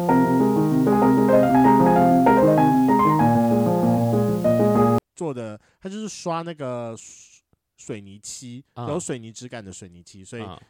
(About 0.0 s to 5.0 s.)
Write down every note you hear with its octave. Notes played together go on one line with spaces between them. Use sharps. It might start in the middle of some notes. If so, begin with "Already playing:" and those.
Already playing: F3
C3 A#4
C3
G#3
D#3
C3
G#3
G#4
C3 A#4
G#3
C5
C3 D#5
F5
C3
G#5
G#3 A#5
F3
G#5
C3 F5
C3
G#3 A#4
C5
D#3
D#5
C3 G#5
C3
G#3 A#5
C6
D#3 A#5
A#2 G#5
A#2
G#3
F3
A#2
A#2
G#3
F3
A#2 D#5
G#3
A#2 G#4